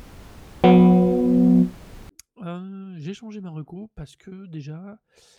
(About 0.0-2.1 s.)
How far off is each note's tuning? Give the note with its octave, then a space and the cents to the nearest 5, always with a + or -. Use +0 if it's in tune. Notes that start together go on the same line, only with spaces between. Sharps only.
F#3 -40 B3 +0